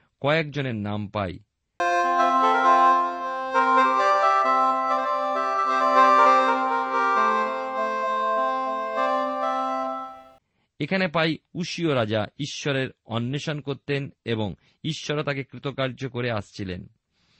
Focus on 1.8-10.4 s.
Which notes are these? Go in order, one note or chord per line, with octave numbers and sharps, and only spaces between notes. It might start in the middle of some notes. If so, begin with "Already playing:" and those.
Already playing: F4 C5
C4
E5
C4
A4
A#4
F4 C5
C4
C4
C4 A#4
C5
G4
D5
G4
E5
C4 E5
C4
D5
C5
C4 D5
G4 E5
E5
C4 C5
D5
G4 C5
D5
A#4
C4 C5
A#4
C4
A#4
G4
A#4
A3 C5
C4
A3
A3
C4
A3
C4 D5
C4
E5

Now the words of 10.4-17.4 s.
এখানে পাই উশীয় রাজা, ঈশ্বরের অন্বেষণ করতেন এবং ঈশ্বর তাকে কৃতকার্য করে আসছিলেন।